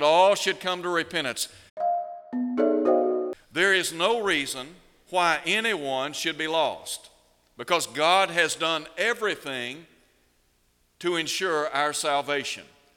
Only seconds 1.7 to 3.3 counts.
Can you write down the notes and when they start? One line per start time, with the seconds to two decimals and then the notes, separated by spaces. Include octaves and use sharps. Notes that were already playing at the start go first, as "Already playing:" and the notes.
1.77 D#5 F5
2.33 B3
2.58 D#4 G#4 A4 C#5 D5 E5
2.85 F#4 C5 D5 D#5 F5 G5